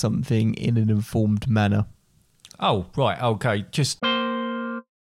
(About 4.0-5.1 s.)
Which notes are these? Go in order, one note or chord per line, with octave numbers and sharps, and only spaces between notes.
A#3 C5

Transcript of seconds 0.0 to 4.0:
something in an informed manner. Oh, right, okay, just